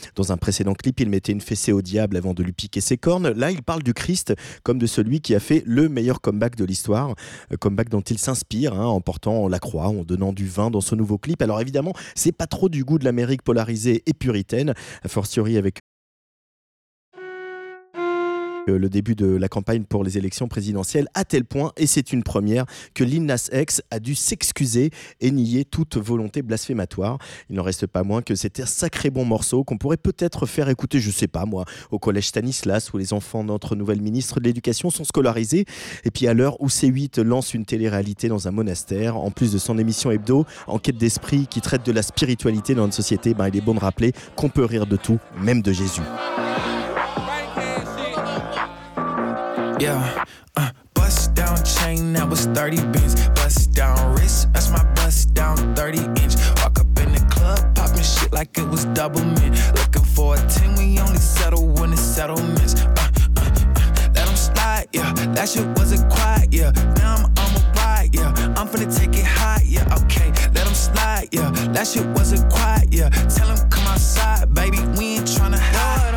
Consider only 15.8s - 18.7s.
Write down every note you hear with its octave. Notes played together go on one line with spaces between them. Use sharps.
F#4
F4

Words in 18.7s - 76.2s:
euh, le début de la campagne pour les élections présidentielles, à tel point, et c'est une première, que Lil X a dû s'excuser et nier toute volonté blasphématoire. Il n'en reste pas moins que c'était un sacré bon morceau qu'on pourrait peut-être faire écouter, je sais pas moi, au collège Stanislas où les enfants de notre nouvelle ministre de l'Éducation sont scolarisés. Et puis à l'heure où C8 lance une télé-réalité dans un monastère, en plus de son émission hebdo, Enquête d'esprit qui traite de la spiritualité dans notre société, ben, il est bon de rappeler qu'on peut rire de tout, même de Jésus. Uh, bust down chain, that was 30 bins. Bust down wrist, that's my bust down 30 inch. Walk up in the club, popping shit like it was double mint. Looking for a 10, we only settle when it's settlements. Uh, uh, uh, let 'em slide, yeah. That shit wasn't quiet, yeah. Now I'm on a ride, yeah. I'm finna take it high, yeah. Okay, let them slide, yeah. That shit wasn't quiet, yeah. Tell them come outside, baby. We ain't tryna hide.